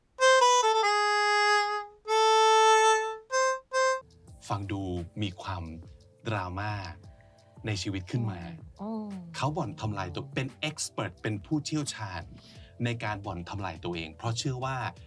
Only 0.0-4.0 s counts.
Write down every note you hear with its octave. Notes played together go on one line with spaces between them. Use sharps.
C5
B4
A4
A4
G#4
A4
C5
C5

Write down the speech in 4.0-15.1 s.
ฟังดูมีความดราม่าในชีวิตขึ้นมา อืมเขาบ่อนทำลายตัวเป็น expert เป็นผู้เชี่ยวชาญ ในการบ่อนทำลายตัวเอง เพราะเชื่อว่า